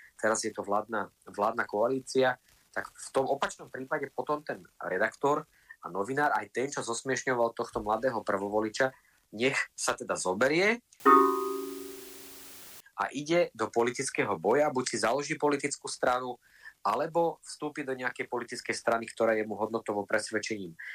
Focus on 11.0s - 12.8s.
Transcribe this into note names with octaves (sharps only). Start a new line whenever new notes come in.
C#4 E4 F#4 G4 D#6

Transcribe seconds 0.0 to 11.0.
teraz je to vládna, vládna koalícia, tak v tom opačnom prípade potom ten redaktor a novinár, aj ten, čo zosmiešňoval tohto mladého prvovoliča, nech sa teda zoberie